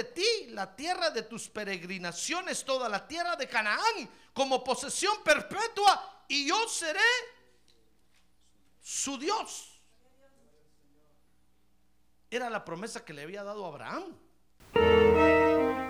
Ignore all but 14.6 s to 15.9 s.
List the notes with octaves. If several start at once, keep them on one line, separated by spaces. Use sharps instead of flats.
E2 G#2 A4 A#4
D#4 E5
C4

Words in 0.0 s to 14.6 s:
ti la tierra de tus peregrinaciones, toda la tierra de Canaán, como posesión perpetua, y yo seré su Dios. Era la promesa que le había dado a Abraham,